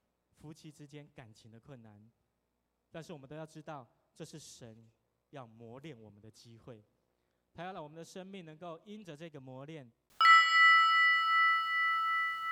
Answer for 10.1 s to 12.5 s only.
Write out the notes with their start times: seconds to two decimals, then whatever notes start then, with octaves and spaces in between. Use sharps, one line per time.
10.21 E6 B6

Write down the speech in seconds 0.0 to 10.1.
夫妻之间感情的困难，但是我们都要知道，这是神要磨练我们的机会。他要让我们的生命能够因着这个磨练